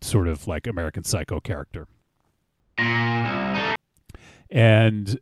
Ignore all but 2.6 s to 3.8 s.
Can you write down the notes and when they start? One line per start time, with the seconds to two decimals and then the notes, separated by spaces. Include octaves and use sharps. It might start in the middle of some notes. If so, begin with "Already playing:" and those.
2.79 A#2 A#6
3.25 C2
3.55 A3 D#4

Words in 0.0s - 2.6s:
sort of like American Psycho character.